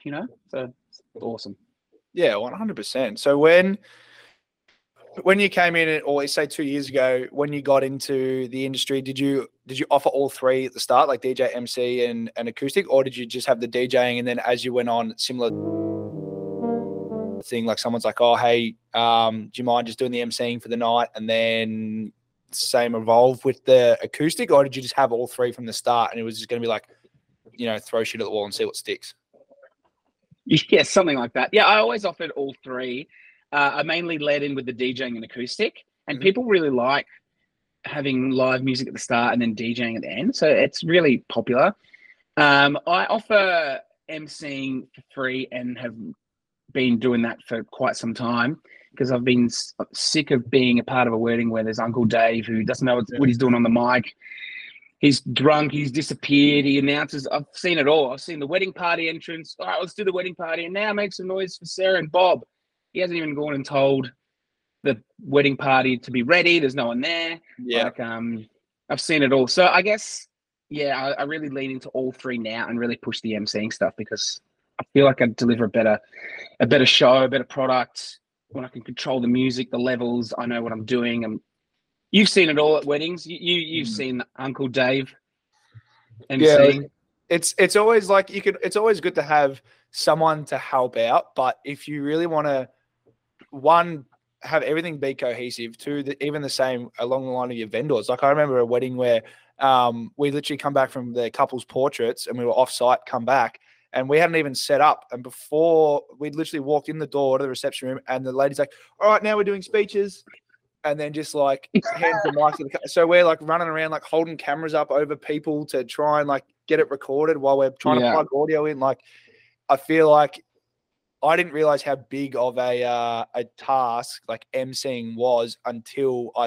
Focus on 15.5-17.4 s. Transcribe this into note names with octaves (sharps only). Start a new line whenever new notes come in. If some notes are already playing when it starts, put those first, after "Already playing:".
Already playing: G#2 D#3
E4
G2 D#3
A#3
G2 A3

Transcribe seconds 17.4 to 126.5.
thing, like someone's like, oh hey, um, do you mind just doing the MCing for the night, and then same evolve with the acoustic, or did you just have all three from the start, and it was just going to be like, you know, throw shit at the wall and see what sticks? Yeah, something like that. Yeah, I always offered all three. Uh, I mainly led in with the DJing and acoustic, and mm-hmm. people really like having live music at the start and then DJing at the end. So it's really popular. Um, I offer emceeing for free and have been doing that for quite some time because I've been sick of being a part of a wedding where there's Uncle Dave who doesn't know what he's doing on the mic he's drunk, he's disappeared, he announces, I've seen it all. I've seen the wedding party entrance. All right, let's do the wedding party. And now make some noise for Sarah and Bob. He hasn't even gone and told the wedding party to be ready. There's no one there. Yeah. Like, um, I've seen it all. So I guess, yeah, I, I really lean into all three now and really push the emceeing stuff because I feel like I deliver a better, a better show, a better product when I can control the music, the levels. I know what I'm doing. I'm You've seen it all at weddings. You, you have mm. seen Uncle Dave. MC. Yeah, it's it's always like you could. It's always good to have someone to help out. But if you really want to, one have everything be cohesive. to the, even the same along the line of your vendors. Like I remember a wedding where um, we literally come back from the couple's portraits and we were off site, come back, and we hadn't even set up. And before we literally walked in the door to the reception room, and the lady's like, "All right, now we're doing speeches." and then just like hands the mic to the so we're like running around like holding cameras up over people to try and like get it recorded while we're trying yeah. to plug audio in like i feel like i didn't realize how big of a uh, a task like emceeing was until i